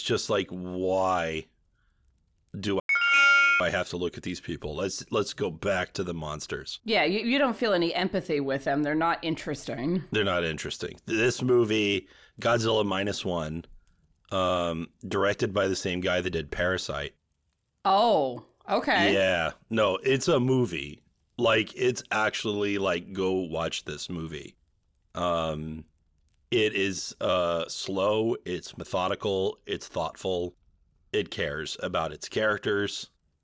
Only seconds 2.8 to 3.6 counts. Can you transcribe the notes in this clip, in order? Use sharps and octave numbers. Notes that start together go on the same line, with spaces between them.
C#7
F6
F7
F6
D#7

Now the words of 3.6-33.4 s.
I have to look at these people? Let's let's go back to the monsters. Yeah, you, you don't feel any empathy with them. They're not interesting. They're not interesting. This movie, Godzilla minus one, um, directed by the same guy that did Parasite. Oh, okay. Yeah, no, it's a movie. Like it's actually like go watch this movie. Um, it is uh slow. It's methodical. It's thoughtful. It cares about its characters.